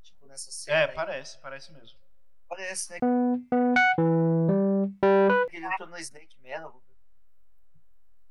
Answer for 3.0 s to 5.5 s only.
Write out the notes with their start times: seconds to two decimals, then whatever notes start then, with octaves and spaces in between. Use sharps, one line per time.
3.02 B3
3.52 B3
3.76 F#5
3.98 E3
4.49 G3
5.03 G3
5.30 B4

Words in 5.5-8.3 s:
Que ele entrou no Snake Man.